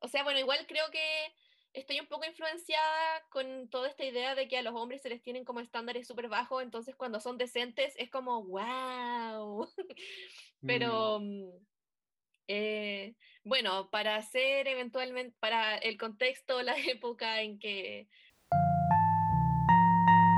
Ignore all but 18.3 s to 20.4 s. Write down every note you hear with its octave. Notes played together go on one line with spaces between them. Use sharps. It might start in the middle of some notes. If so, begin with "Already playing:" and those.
F#2 D3 F3 F5
G#2 E3 A5
D2 C3 E3
G#2 F3 A#5
G#2 F3 A#5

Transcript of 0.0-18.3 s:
O sea, bueno, igual creo que estoy un poco influenciada con toda esta idea de que a los hombres se les tienen como estándares súper bajos, entonces cuando son decentes es como, wow. Pero, mm, eh, bueno, para hacer eventualmente, para el contexto, la época en que